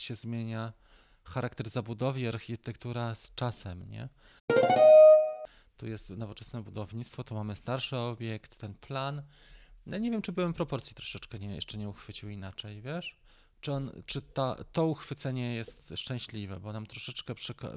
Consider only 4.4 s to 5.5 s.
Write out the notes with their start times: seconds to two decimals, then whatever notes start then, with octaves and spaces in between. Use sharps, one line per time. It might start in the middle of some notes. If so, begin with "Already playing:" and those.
4.50 A#4
4.56 C5
4.63 F5
4.69 F#5
4.76 D#5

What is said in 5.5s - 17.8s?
Tu jest nowoczesne budownictwo, tu mamy starszy obiekt, ten plan. Ja nie wiem, czy byłem proporcji troszeczkę nie, jeszcze nie uchwycił inaczej, wiesz? Czy, on, czy ta, to uchwycenie jest szczęśliwe, bo nam troszeczkę